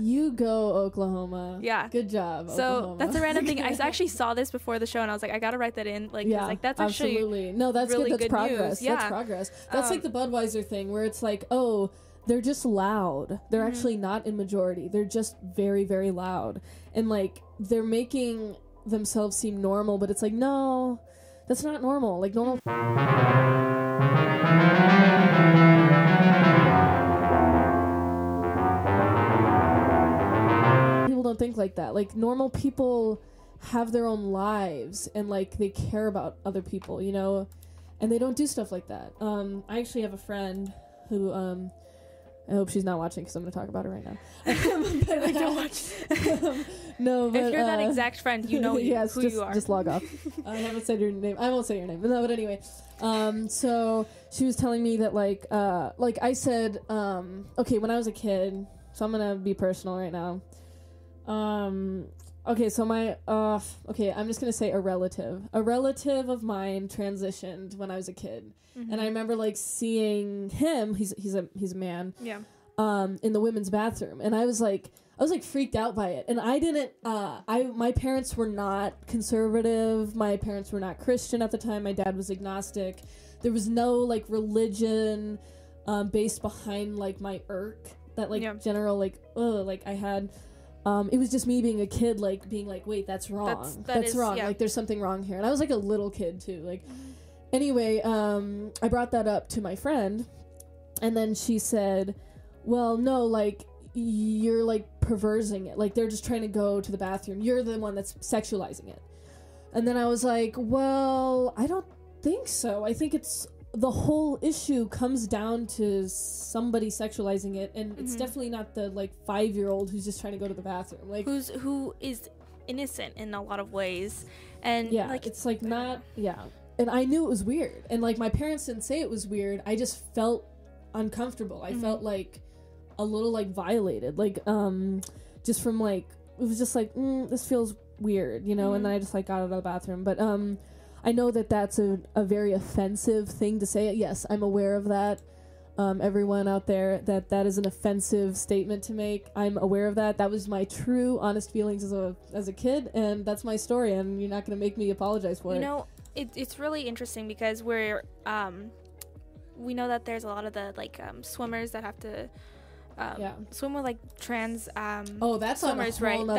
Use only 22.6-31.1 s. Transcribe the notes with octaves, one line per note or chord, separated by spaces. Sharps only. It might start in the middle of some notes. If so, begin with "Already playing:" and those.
A#2
C#3
C3
B2
C3
C#3
D#3
D#3
E3
F3
F#3
G3
F#3
F3
E3
E3
D3
E3
F#3
F#3
F3
E3
C3
F#2
F2
F2
F2
E2
F2
F2
F#2
G2
G#2
A#2
A2
F#2
E2
F2
E2
G2
A2
A#2
C3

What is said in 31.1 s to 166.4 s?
people don't think like that. Like normal people have their own lives and like they care about other people, you know, and they don't do stuff like that. Um, I actually have a friend who um. I hope she's not watching because I'm going to talk about her right now. but, Don't watch. no, but if you're that uh, exact friend, you know yes, who just, you are. Just log off. I haven't said your name. I won't say your name. But no, but anyway. Um, so she was telling me that like uh like I said um okay when I was a kid. So I'm gonna be personal right now. Um. Okay, so my uh okay, I'm just gonna say a relative. A relative of mine transitioned when I was a kid, Mhm. and I remember like seeing him. He's he's a he's a man yeah. um in the women's bathroom and i was like i was like freaked out by it and i didn't uh i my parents were not conservative my parents were not christian at the time my dad was agnostic there was no like religion um based behind like my irk that like Yeah. general like ugh like i had um it was just me being a kid like being like wait that's wrong. That's- that that's is- wrong. yeah. like there's something wrong here. And i was like a little kid too. Like anyway um i brought that up to my friend and then she said well no like you're like perversing it. Like they're just trying to go to the bathroom. You're the one that's sexualizing it. And then i was like well i don't think so. I think it's the whole issue comes down to somebody sexualizing it and it's Mhm. definitely not the like 5-year-old who's just trying to go to the bathroom. Like who's who is innocent in a lot of ways, and yeah, like it's like not yeah. And I knew it was weird. And like my parents didn't say it was weird. I just felt uncomfortable. I Mhm. felt like a little like violated. Like um just from like it was just like mm, this feels weird, you know, Mhm. and then I just like got out of the bathroom. But um I know that that's a, a very offensive thing to say. Yes, I'm aware of that. Um, everyone out there, that that is an offensive statement to make. I'm aware of that. That was my true, honest feelings as a as a kid, and that's my story. And you're not going to make me apologize for you it. You know it, it's really interesting because we're um we know that there's a lot of the like um, swimmers that have to um, Yeah. swim with like trans um Oh, that's swimmers, on a whole right?